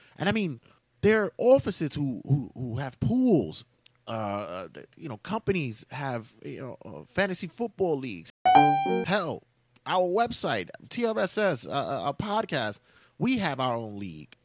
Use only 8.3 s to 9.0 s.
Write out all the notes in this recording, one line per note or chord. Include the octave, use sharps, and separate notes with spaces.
F#5
D3 G5
F#3 A#3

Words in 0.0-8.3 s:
And I mean, there are offices who who, who have pools. Uh, you know, companies have you know uh, fantasy football leagues.